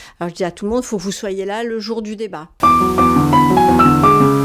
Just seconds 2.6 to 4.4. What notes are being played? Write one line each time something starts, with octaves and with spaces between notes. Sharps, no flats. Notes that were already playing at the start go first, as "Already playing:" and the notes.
E2 D6
F#3
E2 D6
D3
E2 B5
F#3
G#5
E2
E6
D3
G#3 D6
C#3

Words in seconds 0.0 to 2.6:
Alors je dis à tout le monde, il faut que vous soyez là le jour du débat.